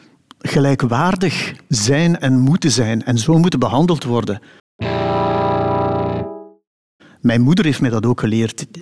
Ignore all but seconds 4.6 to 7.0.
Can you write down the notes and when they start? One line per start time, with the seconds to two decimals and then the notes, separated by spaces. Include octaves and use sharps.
4.82 F2 A#2 G3 E4 G#4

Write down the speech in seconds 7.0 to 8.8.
Mijn moeder heeft mij dat ook geleerd.